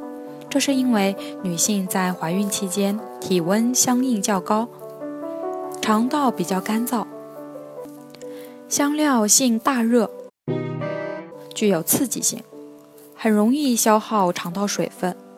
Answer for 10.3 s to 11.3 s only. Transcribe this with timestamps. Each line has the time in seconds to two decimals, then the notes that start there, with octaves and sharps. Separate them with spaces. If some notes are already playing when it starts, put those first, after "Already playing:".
10.48 B2 D#3 D#4 F4 G4
10.81 E3 F#3 D#4 D5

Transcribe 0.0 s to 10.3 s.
这是因为女性在怀孕期间体温相应较高，肠道比较干燥，香料性大热，